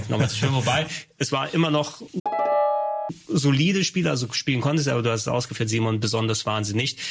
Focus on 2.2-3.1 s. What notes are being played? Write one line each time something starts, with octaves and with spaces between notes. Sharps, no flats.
G#5
E5
D5
G#5
D#5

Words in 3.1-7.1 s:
solide Spiele, also spielen konntest, aber du hast es ausgeführt, Simon, besonders waren sie nicht.